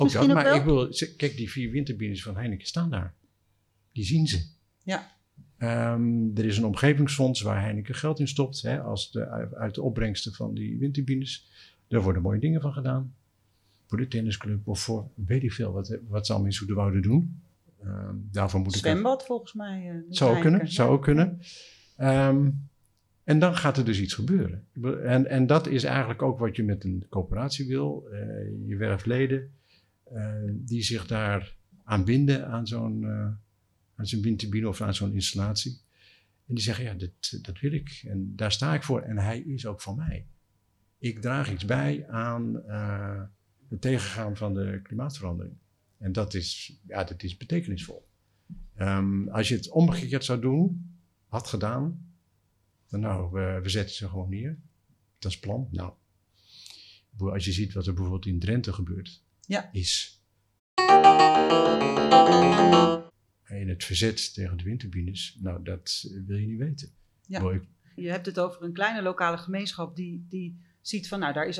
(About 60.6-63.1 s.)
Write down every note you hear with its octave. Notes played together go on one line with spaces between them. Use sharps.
F#4
D#2 G4
D#3 G4
D#3 F#4
D#2
E3
D2
C#3
D2
E3 C4
F2
B3
C#3
G#3
F2
E3 A3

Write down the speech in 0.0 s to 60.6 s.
ook misschien dat, ook maar wel? ik wil, kijk, die vier windturbines van Heineken staan daar. Die zien ze. Ja. Um, er is een omgevingsfonds waar Heineken geld in stopt. Hè, als de, uit de opbrengsten van die windturbines. Daar worden mooie dingen van gedaan. Voor de tennisclub of voor weet ik veel wat, wat ze allemaal in Zoeterwoude doen. Um, daarvoor moet Zwembad volgens mij. Uh, zou ook kunnen, zou ook kunnen. Um, en dan gaat er dus iets gebeuren. En, en dat is eigenlijk ook wat je met een coöperatie wil. Uh, je werft leden uh, die zich daar aan binden aan zo'n aan zo'n windturbine of aan zo'n installatie. En die zeggen, ja, dat wil ik. En daar sta ik voor. En hij is ook van mij. Ik draag iets bij aan uh, het tegengaan van de klimaatverandering. En dat is, ja, dat is betekenisvol. Um, als je het omgekeerd zou doen, had gedaan, nou, we, we zetten ze gewoon neer. Dat is plan. Nou, als je ziet wat er bijvoorbeeld in Drenthe gebeurt, ja. is